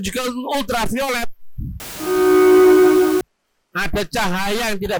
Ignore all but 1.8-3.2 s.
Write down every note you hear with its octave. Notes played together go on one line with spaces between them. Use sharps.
D#4 F#4